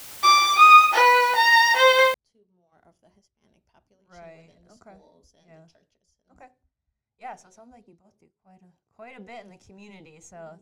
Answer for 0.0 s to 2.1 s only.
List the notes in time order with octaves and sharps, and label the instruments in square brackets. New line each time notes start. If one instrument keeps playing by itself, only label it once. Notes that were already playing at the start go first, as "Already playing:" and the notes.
[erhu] D6
D#6
B4
A#5
C5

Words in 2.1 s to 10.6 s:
to more of the Hispanic population Right, within the okay, schools and yeah. the churches. And Okay. Yeah, so it sounds like you both do quite a quite a bit in the community, so mm-hmm.